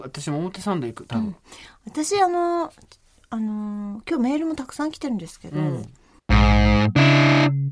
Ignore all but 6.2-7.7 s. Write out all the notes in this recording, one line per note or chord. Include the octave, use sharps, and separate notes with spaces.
A#1 G#2
C#3 D4 E4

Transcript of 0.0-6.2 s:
私も表参道行く。多分。私あのあの今日メールもたくさん来てるんですけど、うん